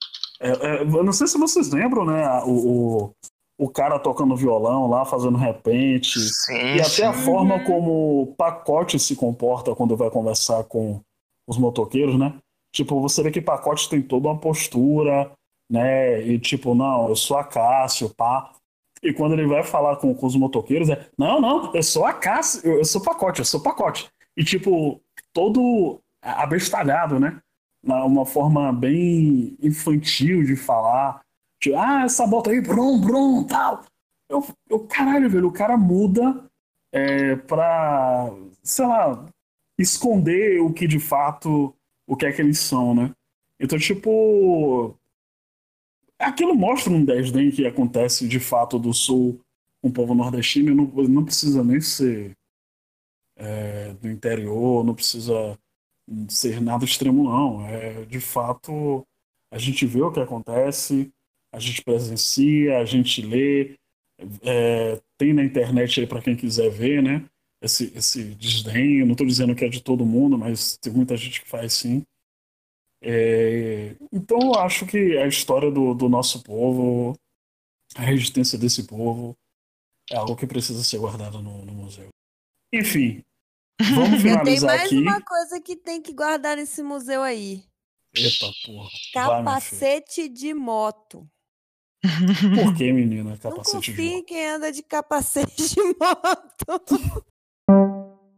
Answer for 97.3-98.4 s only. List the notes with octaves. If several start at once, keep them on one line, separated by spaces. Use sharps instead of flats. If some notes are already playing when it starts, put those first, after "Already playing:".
G3